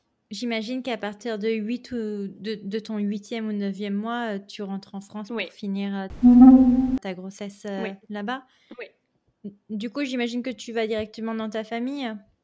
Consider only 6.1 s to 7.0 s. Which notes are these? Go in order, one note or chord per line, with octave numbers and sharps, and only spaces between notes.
B3
C4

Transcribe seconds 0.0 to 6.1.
J'imagine qu'à partir de 8 ou de, de, ton huitième ou neuvième mois, euh, tu rentres en France pour finir euh,